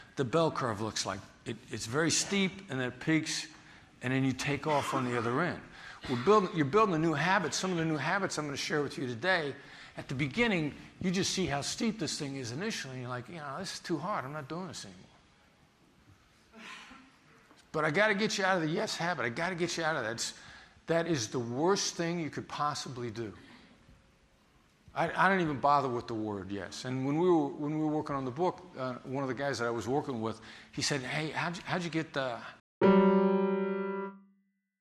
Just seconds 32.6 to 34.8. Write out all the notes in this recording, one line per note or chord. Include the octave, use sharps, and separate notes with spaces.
F#3 G3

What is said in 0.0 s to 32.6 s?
the bell curve looks like. It, it's very steep and then it peaks, and then you take off on the other end. We're building, you're building a new habit. Some of the new habits I'm going to share with you today at the beginning, you just see how steep this thing is initially, and you're like, you know, this is too hard. I'm not doing this anymore. But I got to get you out of the yes habit. I got to get you out of that. It's, that is the worst thing you could possibly do. I, I, don't even bother with the word yes. And when we were, when we were working on the book, uh, one of the guys that I was working with, he said, Hey, how'd you, how'd you get, uh,